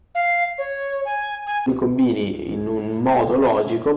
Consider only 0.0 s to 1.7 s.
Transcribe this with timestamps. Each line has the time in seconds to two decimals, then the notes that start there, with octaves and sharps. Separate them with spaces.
0.14 F5
0.58 C#5
1.05 G#5
1.46 G#5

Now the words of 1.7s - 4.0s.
li combini in un modo logico